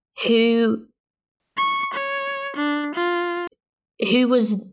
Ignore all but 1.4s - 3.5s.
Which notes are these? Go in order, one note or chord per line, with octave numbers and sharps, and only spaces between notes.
C#6
C#5
D4
F4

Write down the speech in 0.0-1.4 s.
who